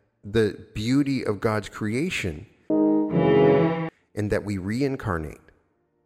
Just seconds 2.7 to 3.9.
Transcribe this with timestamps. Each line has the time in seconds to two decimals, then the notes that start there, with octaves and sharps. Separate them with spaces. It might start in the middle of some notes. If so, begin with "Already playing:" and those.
Already playing: D#3 G#3 D#4
3.11 G#1 F#2 C#3 E3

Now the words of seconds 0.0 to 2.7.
the beauty of God's creation